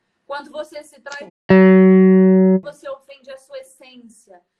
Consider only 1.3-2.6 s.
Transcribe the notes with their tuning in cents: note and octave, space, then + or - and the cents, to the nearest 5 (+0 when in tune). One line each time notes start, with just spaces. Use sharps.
F#3 +30